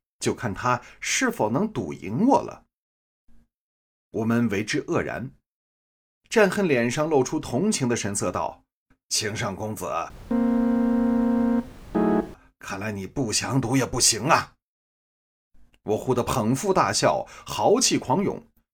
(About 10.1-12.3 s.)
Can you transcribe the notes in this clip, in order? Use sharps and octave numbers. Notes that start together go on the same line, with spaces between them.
A#3 C4
F#3 A3 D#4 E4 G#4